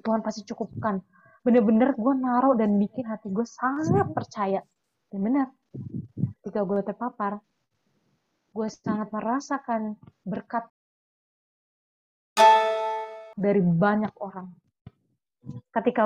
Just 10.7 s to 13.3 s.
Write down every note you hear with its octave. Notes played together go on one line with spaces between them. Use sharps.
A4 E5 A5 D#6